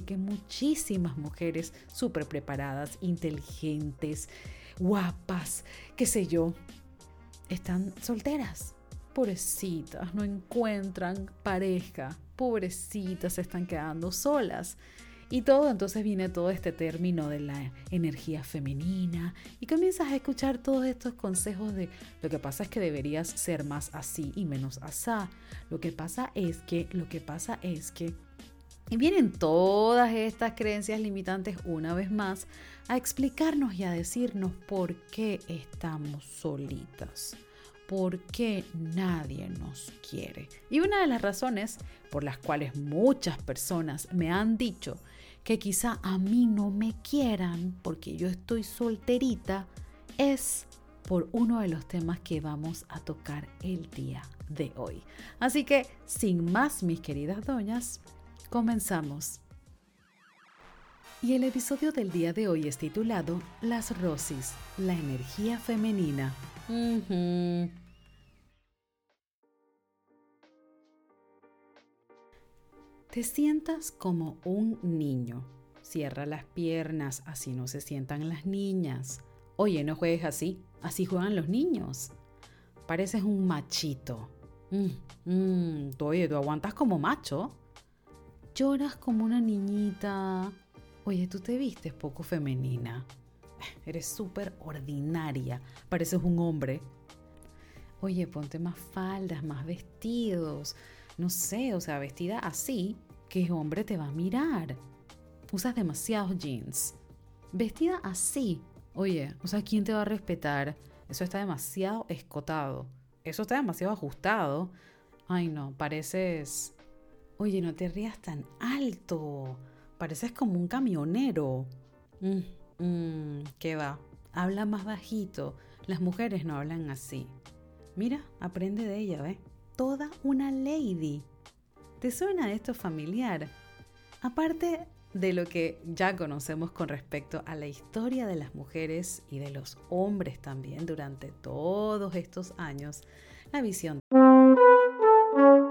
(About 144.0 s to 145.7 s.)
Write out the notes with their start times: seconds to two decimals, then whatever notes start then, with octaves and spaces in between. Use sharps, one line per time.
144.12 C4
144.55 B4
145.01 A4
145.35 C#4